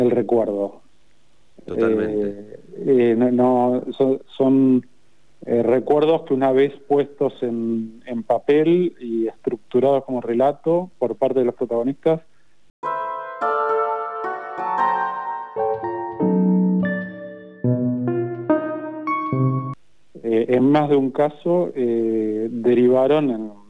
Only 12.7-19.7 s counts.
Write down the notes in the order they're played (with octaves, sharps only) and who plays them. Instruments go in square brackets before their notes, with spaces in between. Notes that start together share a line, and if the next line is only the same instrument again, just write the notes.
[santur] B4 C5 E5
A4 D5 F5
A4
F#4
F#3 A5
C5 G5 A#5
[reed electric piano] A4 C#5 G5
F4 A#5
F#3 B3 C#4 D#4 A4
D5 A6
B2
F4
D#4
C#6
C3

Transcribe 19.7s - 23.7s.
en más de un caso derivaron en,